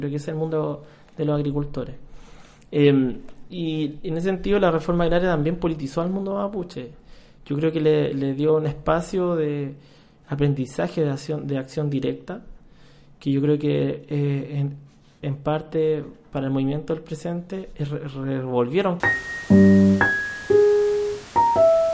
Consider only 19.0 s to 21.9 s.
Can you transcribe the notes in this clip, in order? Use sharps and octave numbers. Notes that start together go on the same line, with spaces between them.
A#6
G2
G#6
G#4
A#5
E5